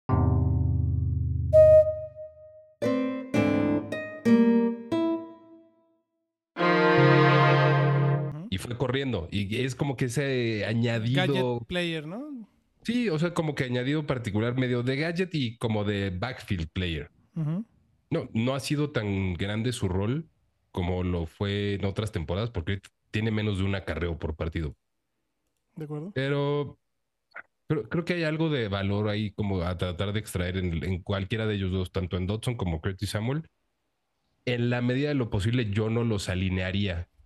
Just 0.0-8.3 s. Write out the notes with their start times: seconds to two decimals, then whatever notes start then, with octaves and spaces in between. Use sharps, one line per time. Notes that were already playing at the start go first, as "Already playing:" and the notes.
0.09 E2 G#2 C3
1.53 D#5
2.82 C4 B4 D5
3.34 D2 G#2 D3 E3 C4 D4
3.92 D#5
4.25 G3 A#3
4.92 E4
6.58 D#3 F3
6.97 C#3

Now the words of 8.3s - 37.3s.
y fue corriendo. Y es como que ese añadido. Gadget player, ¿no? Sí, o sea, como que añadido particular medio de gadget y como de backfield player. No, no ha sido tan grande su rol como lo fue en otras temporadas porque tiene menos de un acarreo por partido. ¿De acuerdo? Pero creo, creo que hay algo de valor ahí como a tratar de extraer en, en cualquiera de ellos dos, tanto en Dodson como Curtis Samuel. En la medida de lo posible, yo no los alinearía